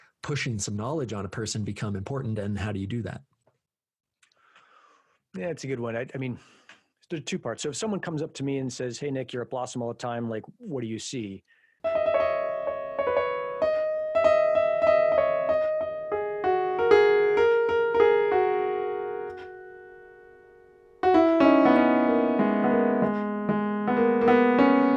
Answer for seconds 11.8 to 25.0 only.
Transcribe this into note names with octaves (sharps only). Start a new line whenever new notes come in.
E5
D#5
E5
C#5
D#5
C#5
C#5
B4
C#5
D#5
E5
D#5
E5
E5
D#5
D#5
C#5
D#5
D#5
G#4
F#4
A#4
G#4
A#4
A#4
A#4
G#4
F#4
F#4
E4
C#4
D#4
B3
C#4
A#3
G#3
B3
A#3
G#3
G#3
B3
A#3
A#3
B3
C#4